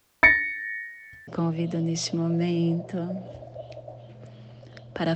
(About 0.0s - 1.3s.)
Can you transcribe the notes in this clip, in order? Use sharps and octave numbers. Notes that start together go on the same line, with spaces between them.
A6 A#6 C#7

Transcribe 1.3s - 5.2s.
convido neste momento para